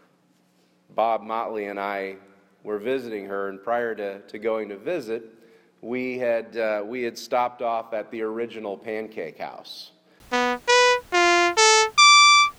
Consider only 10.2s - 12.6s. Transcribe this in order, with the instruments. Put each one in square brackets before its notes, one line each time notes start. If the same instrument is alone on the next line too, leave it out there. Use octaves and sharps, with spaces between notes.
[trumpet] B3
B4
F4
A4
D6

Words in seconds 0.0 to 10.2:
Bob Motley and I were visiting her, and prior to, to going to visit, we had, uh, we had stopped off at the original pancake house.